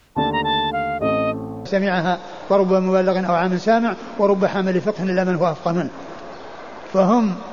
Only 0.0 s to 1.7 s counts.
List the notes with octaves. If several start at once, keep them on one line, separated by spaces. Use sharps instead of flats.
D#2 D3 A3 A5
A#5
A5
F5
A1 A2 A3 C4 D#5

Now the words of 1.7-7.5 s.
سمعها ورب مبلغ أو عام سامع ورب حامل فقه إلا من هو أفقه منه. فهم